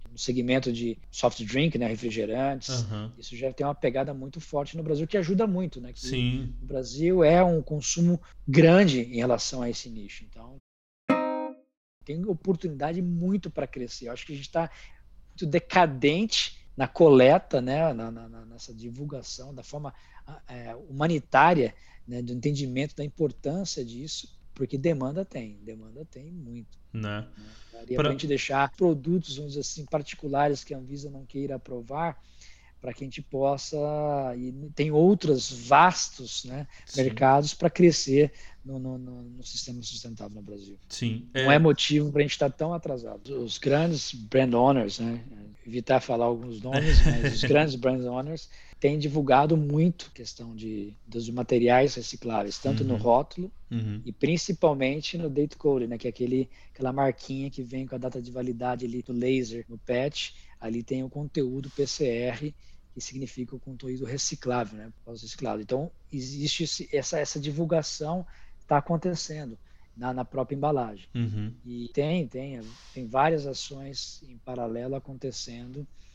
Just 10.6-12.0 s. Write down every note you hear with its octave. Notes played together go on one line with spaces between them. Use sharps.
C4 D#4